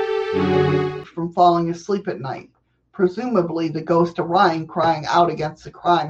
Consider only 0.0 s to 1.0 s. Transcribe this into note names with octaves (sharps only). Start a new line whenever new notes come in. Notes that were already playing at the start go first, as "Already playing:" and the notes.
Already playing: G4 A4
F#2 D3 F#3 F#4 G#4